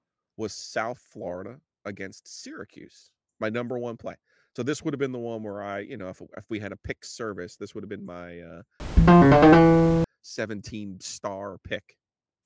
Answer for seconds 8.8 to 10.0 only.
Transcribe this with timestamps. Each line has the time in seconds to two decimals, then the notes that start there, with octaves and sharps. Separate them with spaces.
8.97 E3
9.07 F3
9.21 C#3
9.31 D3
9.42 D#3
9.52 E3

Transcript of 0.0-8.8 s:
was South Florida against Syracuse. My number one play. So this would have been the one where I, you know, if if we had a pick service, this would have been my uh,